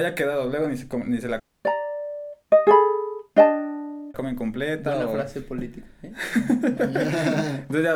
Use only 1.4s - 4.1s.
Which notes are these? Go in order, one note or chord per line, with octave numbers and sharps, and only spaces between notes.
D5 A#5
D#5
G#4 A4 B5
D4 D#5 G5 A5